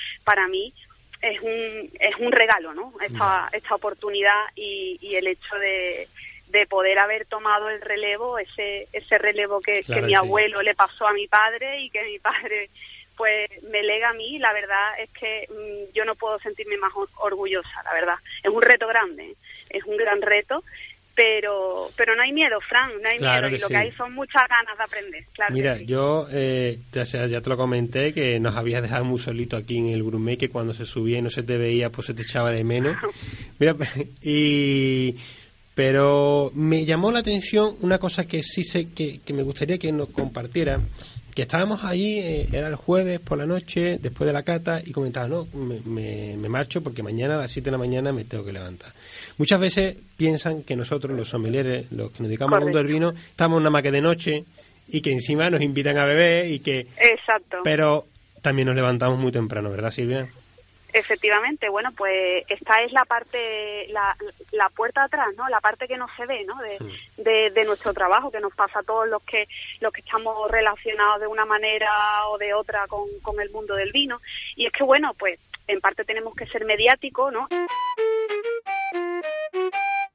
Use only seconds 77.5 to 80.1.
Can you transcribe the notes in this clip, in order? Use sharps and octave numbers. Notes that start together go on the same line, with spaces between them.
F4
B5
A4
G#4
A#4
G5
F4
D#5
F#4
G5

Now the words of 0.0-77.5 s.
para mí es un, es un regalo, ¿no? Esta, esta oportunidad y, y el hecho de, de poder haber tomado el relevo, ese, ese relevo que, Claro que mi sí. abuelo le pasó a mi padre y que mi padre pues me lega a mí, la verdad es que mm, yo no puedo sentirme más or- orgullosa, la verdad. Es un reto grande, es un gran reto, pero pero no hay miedo, Fran, no hay Claro miedo y lo sí. que hay son muchas ganas de aprender, claro. Mira, sí. yo eh, ya, ya te lo comenté que nos habías dejado muy solito aquí en el gourmet que cuando se subía y no se te veía pues se te echaba de menos. Mira, y pero me llamó la atención una cosa que sí sé que, que me gustaría que nos compartiera que estábamos allí, eh, era el jueves por la noche, después de la cata, y comentaba, no, me, me- me marcho porque mañana a las 7 de la mañana me tengo que levantar. Muchas veces piensan que nosotros, los sommeliers, los que nos dedicamos al mundo del vino, estamos una maque de noche y que encima nos invitan a beber y que... Exacto. Pero también nos levantamos muy temprano, ¿verdad, Silvia? Efectivamente, bueno, pues esta es la parte, la, la puerta atrás, ¿no? La parte que no se ve, ¿no? De, de, de nuestro trabajo, que nos pasa a todos los que, los que estamos relacionados de una manera o de otra con, con el mundo del vino. Y es que, bueno, pues en parte tenemos que ser mediáticos, ¿no?